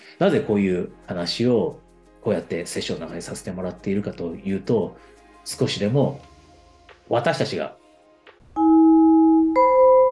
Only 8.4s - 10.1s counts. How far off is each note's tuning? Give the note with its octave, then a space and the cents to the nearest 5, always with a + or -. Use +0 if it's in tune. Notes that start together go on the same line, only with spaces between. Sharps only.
E4 -40 G#5 +5
C5 -15 B5 +0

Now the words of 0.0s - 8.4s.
なぜこういう話をこうやってセッションの中にさせてもらっているかというと、少しでも私たちが